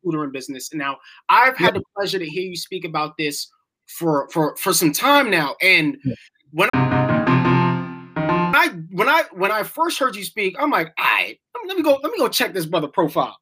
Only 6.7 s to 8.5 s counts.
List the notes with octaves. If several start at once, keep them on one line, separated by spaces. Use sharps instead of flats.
G#2 C3
G#2 C3
A#2 D#3
C3 F3
C3 F3
D#3
F3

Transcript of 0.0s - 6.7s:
tutoring business. Now, I've had the pleasure to hear you speak about this for for for some time now. And when